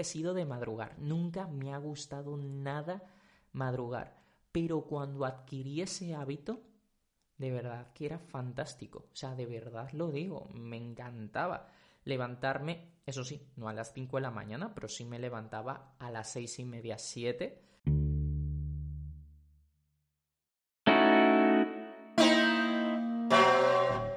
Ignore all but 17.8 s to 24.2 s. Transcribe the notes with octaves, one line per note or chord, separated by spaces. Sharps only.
D2
A3 C#4 D#4 E4 F#4
A#3 C4 D#4 E4
B2 F#3 C4
D#1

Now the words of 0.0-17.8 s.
sido de madrugar. Nunca me ha gustado nada madrugar. Pero cuando adquirí ese hábito, de verdad que era fantástico. O sea, de verdad lo digo, me encantaba levantarme, eso sí, no a las 5 de la mañana, pero sí me levantaba a las seis y media, 7,